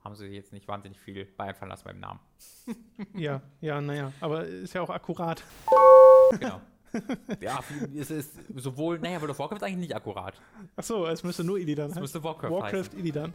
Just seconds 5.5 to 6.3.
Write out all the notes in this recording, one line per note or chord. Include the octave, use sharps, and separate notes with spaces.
C5 A5 C#6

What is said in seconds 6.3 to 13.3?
Genau. ja, es ist sowohl, naja, World of Warcraft ist eigentlich nicht akkurat. Ach so, es müsste nur Illidan Es müsste Warcraft Warcraft Illidan.